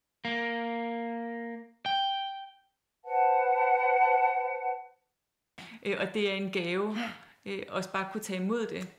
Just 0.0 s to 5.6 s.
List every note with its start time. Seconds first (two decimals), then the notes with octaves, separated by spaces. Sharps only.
0.25 A#3
1.86 G5
3.04 B4 C5 F#5 A5